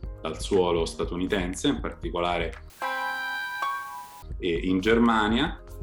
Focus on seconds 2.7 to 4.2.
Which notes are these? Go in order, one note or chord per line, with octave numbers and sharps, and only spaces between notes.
C4 G5 G#5 B5
C#6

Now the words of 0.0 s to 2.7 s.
dal suolo statunitense, in particolare